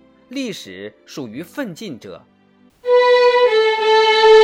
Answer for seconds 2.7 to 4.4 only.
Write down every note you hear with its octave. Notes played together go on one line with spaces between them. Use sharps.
B4
A4
A4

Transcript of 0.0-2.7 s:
历史属于奋进者。